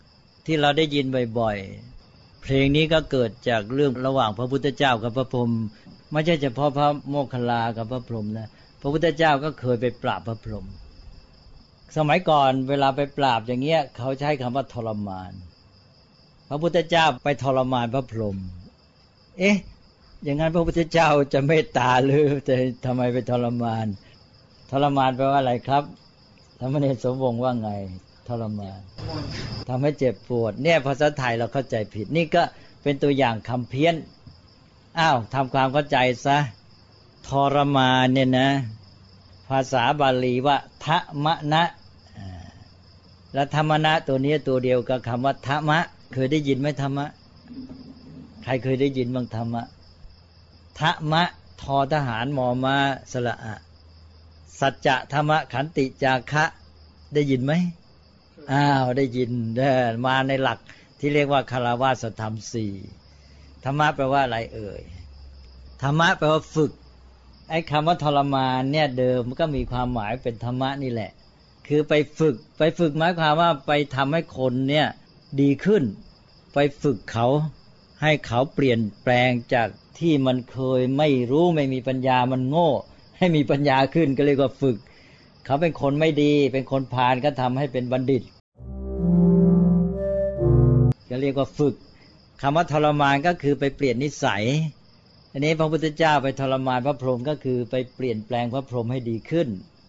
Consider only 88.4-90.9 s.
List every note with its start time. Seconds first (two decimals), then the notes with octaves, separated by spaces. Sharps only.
88.60 C2 G3
88.97 F3
89.93 D5
90.38 B1 B2 D3 F4